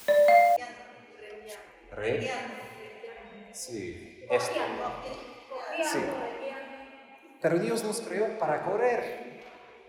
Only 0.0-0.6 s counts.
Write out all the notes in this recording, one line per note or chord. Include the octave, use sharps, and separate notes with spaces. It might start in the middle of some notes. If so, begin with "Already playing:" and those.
D5
F5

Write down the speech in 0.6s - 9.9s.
Re. Sí, esto. Sí. Pero Dios nos creó para correr.